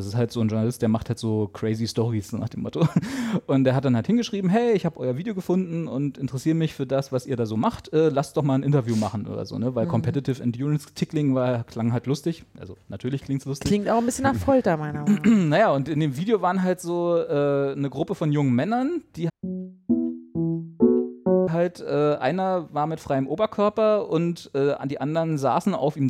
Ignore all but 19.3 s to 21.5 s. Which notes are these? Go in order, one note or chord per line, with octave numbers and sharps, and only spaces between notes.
F#3
B3 E4
E3
B3 F#4 A4
F#3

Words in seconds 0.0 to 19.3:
Das ist halt so ein Journalist, der macht halt so crazy Stories nach dem Motto. Und der hat dann halt hingeschrieben, hey, ich habe euer Video gefunden und interessiere mich für das, was ihr da so macht. Äh, lasst doch mal ein Interview machen oder so, ne? Weil Competitive Endurance Tickling war, klang halt lustig. Also natürlich klingt es lustig. Klingt auch ein bisschen nach Folter, meiner Meinung nach. Naja, und in dem Video waren halt so äh, eine Gruppe von jungen Männern, die